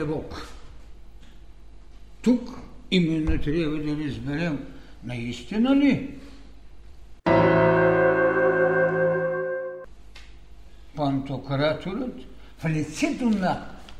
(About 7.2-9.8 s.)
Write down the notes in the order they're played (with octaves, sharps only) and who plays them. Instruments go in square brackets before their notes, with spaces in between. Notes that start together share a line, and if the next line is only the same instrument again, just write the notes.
[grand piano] A1 A#5 B6 [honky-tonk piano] E4 [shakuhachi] F#4 [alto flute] C5